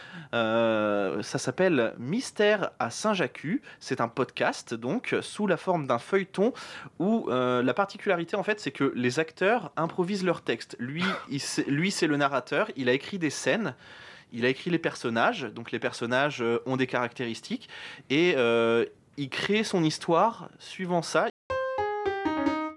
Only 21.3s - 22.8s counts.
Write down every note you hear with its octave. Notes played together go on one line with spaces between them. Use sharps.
C5
G#4
G4
D#4
C#4
D#4